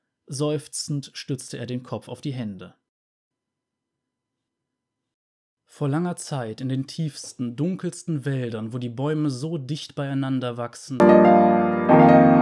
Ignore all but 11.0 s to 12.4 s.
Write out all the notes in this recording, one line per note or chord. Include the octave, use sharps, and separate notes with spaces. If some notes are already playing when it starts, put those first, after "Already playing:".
Already playing: G2 F3 A#3 D5
D#5
F5
F2 D#3 A#3 D#5
F5
D#5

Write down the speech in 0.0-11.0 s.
Seufzend stützte er den Kopf auf die Hände. Vor langer Zeit in den tiefsten, dunkelsten Wäldern, wo die Bäume so dicht beieinander wachsen,